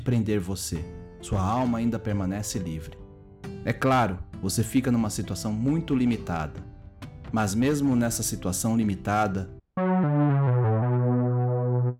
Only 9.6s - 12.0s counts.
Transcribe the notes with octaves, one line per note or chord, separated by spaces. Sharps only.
F#3
D3
C#3
B2
A2
B2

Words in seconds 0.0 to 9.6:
prender você. Sua alma ainda permanece livre. É claro, você fica numa situação muito limitada. Mas mesmo nessa situação limitada,